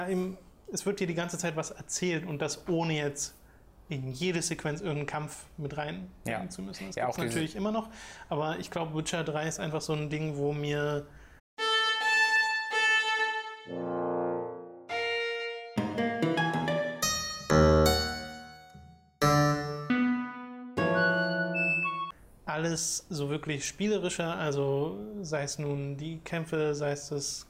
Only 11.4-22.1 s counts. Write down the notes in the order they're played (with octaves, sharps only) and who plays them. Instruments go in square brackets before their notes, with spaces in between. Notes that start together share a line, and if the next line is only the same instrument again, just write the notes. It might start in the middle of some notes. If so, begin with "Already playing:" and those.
[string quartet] A4
A5
A4
[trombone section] F2 A#2
[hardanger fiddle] A#4 [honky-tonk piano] F5
[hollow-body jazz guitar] G#2
A#3
E3
G#5
E2
D5
[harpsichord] D#5
D#2
F#5
D3
[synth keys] B3
[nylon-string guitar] E3 F3 C#5
[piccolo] F#6
E7
C#6